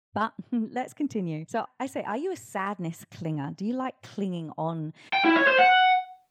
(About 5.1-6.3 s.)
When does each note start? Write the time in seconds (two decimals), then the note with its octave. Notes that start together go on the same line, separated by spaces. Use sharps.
5.13 G5
5.25 E4
5.36 C#5
5.47 C5
5.59 F#5